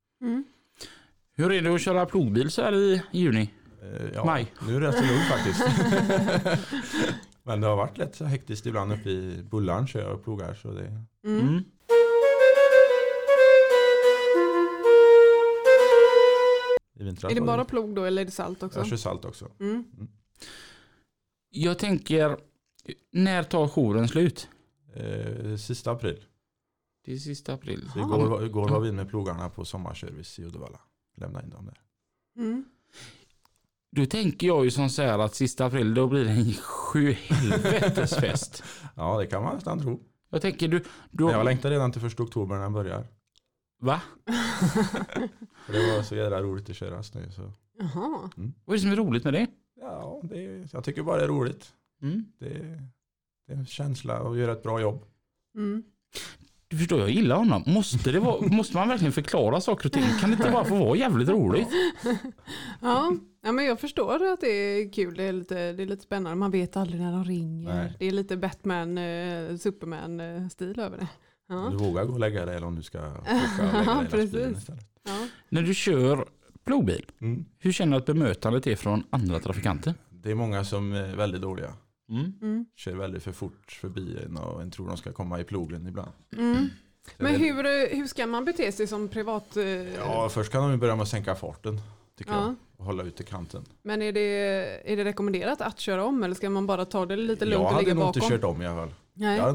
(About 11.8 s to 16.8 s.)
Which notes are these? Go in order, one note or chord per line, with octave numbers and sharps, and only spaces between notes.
A#4
C#5
C5
C#5
C5
B4
C#5
C5
B4
B4
F4
F4
A#4
C5
B4
A#4
B4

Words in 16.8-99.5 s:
i vintras Är det bara plog då eller är det salt också? Jag kör salt också. Mm. Jag tänker, när tar jouren slut? Eh, sista april. Det är sista april. Så igår, igår var vi med plogarna på sommarservice i Uddevalla. Lämna in dem där. Mm. Då tänker jag ju som så här att sista april då blir det en sjuhelvetesfest. Ja, det kan man nästan tro. Jag tänker du, du Men jag längtar redan till första oktober när den börjar. va? Det var så jävla roligt att köra snö. Så. Jaha. Vad är det som är roligt med det? Ja, det är, jag tycker bara det är roligt. Mm. Det är, det är en känsla att göra ett bra jobb. Mm. Du förstår, jag gillar honom. Måste, det vara, måste man verkligen förklara saker och ting? Kan det inte bara få vara jävligt roligt? Ja. ja, men jag förstår att det är kul. Det är lite, det är lite spännande. Man vet aldrig när de ringer. Nej. Det är lite Batman, eh, Superman-stil över det. Om Ja. du vågar gå och lägga dig eller om du ska åka och lägga dig Precis. istället. Ja. När du kör plogbil, Mm. hur känner du att bemötandet är från andra trafikanter? Det är många som är väldigt dåliga. Mm. Mm. Kör väldigt för fort förbi en och en tror de ska komma i plogen ibland. Mm. Så Men hur, hur ska man bete sig som privat? eh, Ja, först kan de ju börja med att sänka farten. Tycker Ja. jag. Och hålla ut till kanten. Men är det, är det rekommenderat att köra om eller ska man bara ta det lite Jag lugnt och hade ligga nog bakom? inte kört om i alla fall. Nej. Jag hade